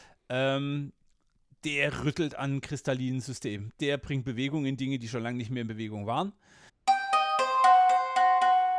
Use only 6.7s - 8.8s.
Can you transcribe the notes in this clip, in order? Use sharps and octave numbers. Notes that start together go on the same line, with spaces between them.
G5
D#5
C5
F#4
C5
F#4
F#4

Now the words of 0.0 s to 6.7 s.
Ähm, der rüttelt an kristallinen Systemen. Der bringt Bewegung in Dinge, die schon lange nicht mehr in Bewegung waren.